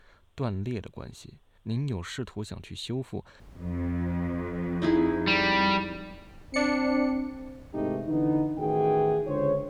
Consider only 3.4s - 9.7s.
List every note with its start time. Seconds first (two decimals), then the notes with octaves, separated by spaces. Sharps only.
3.58 F2
4.82 D#4 E4 G#4
5.27 G3
6.54 C4 D4 C#7
7.74 G#2 C3 E3 A3 D#4 G4
8.08 D3 E3 B3 D#4
8.58 A1 D#3 E3 F#4 G#4 G5
9.27 C#2 D3 C5 C#5